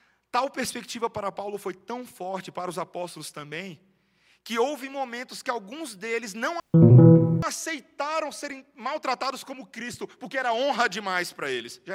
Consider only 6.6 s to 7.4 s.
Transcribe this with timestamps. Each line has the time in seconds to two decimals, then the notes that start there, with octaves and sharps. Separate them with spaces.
6.74 E3
6.82 A#2
6.90 B2
6.98 E3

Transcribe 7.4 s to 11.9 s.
aceitaram serem maltratados como Cristo, porque era honra demais para eles. Já